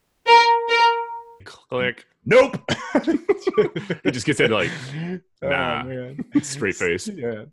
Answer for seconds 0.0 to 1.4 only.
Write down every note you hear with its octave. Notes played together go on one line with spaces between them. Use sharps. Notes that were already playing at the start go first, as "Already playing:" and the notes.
A#4
A#4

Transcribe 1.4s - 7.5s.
Click. Nope. He just gets in like Oh, Nah. man. straight face. Yeah.